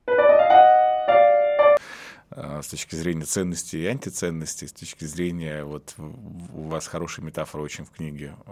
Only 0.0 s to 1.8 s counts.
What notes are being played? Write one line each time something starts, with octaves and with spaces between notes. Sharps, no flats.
B4
D5
D#5
F5
D#5 F#5
D5 F5
D5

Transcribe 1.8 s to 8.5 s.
э, с точки зрения ценностей и антиценностей, с точки зрения, вот у вас хорошая метафора очень в книге